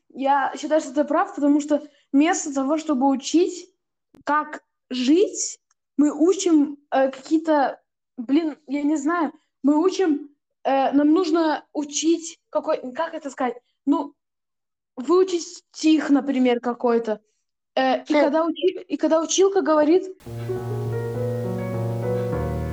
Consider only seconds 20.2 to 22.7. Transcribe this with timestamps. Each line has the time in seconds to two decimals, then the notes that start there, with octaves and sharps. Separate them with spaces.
20.26 A#2
20.49 F#4
20.56 A#2
20.70 G#4
20.85 A#2
20.92 A#4
21.14 A#2 B4
21.44 F#3
21.58 C#5
21.73 A#2
22.02 F#3 B4
22.32 D#2